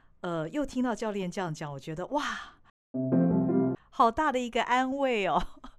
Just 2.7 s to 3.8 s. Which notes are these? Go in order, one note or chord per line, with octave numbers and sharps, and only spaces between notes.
C3
F3 A3 C4
C2
C3 G3 F4